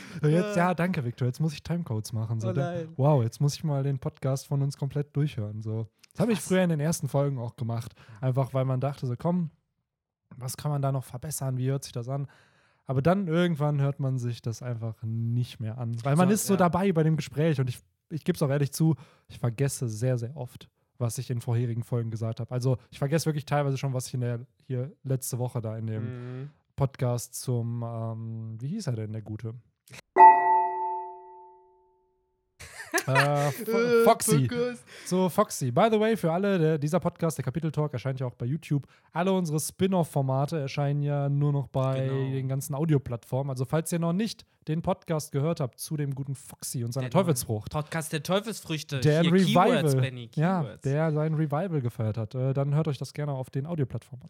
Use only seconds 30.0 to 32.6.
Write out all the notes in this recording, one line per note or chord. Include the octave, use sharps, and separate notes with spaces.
F#4 F5 A5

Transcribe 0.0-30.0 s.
Jetzt, ja, danke, Victor, jetzt muss ich Timecodes machen. So. Oh nein. wow, jetzt muss ich mal den Podcast von uns komplett durchhören. So. Das habe ich früher in den ersten Folgen auch gemacht. Einfach weil man dachte, so komm, was kann man da noch verbessern? Wie hört sich das an? Aber dann irgendwann hört man sich das einfach nicht mehr an. Weil man So, ist so ja. dabei bei dem Gespräch und ich, ich gebe es auch ehrlich zu, ich vergesse sehr, sehr oft, was ich in vorherigen Folgen gesagt habe. Also ich vergesse wirklich teilweise schon, was ich in der hier letzte Woche da in dem Mhm. Podcast zum, ähm, wie hieß er denn, der Gute?